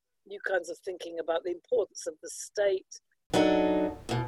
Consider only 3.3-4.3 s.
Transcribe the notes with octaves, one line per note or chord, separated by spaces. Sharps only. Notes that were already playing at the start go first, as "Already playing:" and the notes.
F#3 D4 D#4 F#4 A4
E2 B2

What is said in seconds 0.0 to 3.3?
new kinds of thinking about the importance of the state,